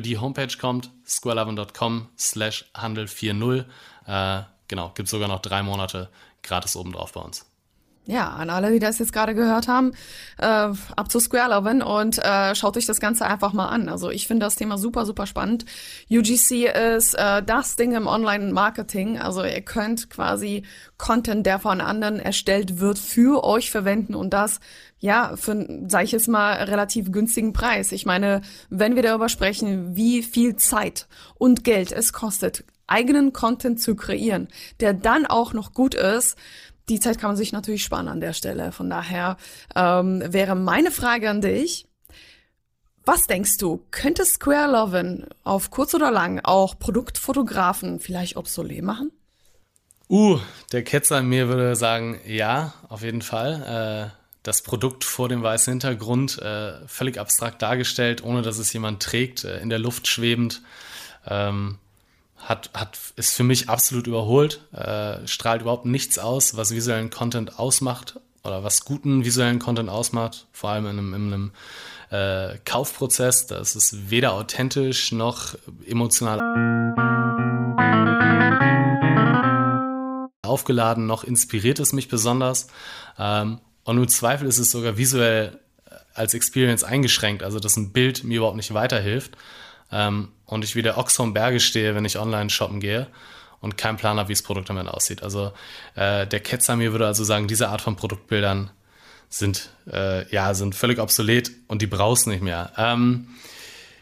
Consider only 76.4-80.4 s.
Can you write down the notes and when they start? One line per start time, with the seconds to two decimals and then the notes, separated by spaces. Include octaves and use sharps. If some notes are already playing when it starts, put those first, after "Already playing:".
Already playing: A#3
76.55 A#2
76.97 B2 A#3
77.38 B2
77.78 A2 E3 B3
77.93 A3
78.06 A#3
78.20 A2 E3 B3
78.30 A#3
78.40 B3
78.51 C4
78.60 C3 D#3 C#4
79.02 C3 D#3
79.17 A3
79.26 A#3
79.34 B3
79.43 B2 C4